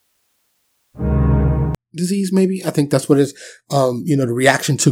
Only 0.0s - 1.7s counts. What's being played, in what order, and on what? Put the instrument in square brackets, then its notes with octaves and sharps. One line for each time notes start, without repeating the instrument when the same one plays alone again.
[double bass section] C#2 F#2 C3 D#3 F#3 G#3